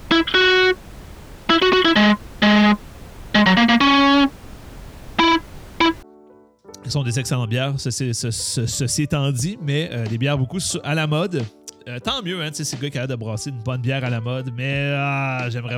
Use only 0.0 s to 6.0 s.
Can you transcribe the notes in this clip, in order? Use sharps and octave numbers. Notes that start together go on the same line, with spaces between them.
E4
F#4
E4
F#4
F#4
E4
G#3
G#3
G#3
F#3
A#3
A#3
C#4
E4
E4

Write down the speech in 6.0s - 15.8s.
Ce sont des excellentes bières, ceci étant dit, mais euh, des bières beaucoup à la mode. Euh, tant mieux, hein, c'est le gars qui a de brasser une bonne bière à la mode, mais ah, j'aimerais